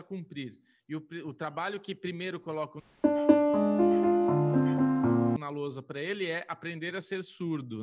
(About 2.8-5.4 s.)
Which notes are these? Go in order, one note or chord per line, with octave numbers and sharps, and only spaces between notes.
D4
D4
G#3
F4
F4
D3
C4
C4
A#2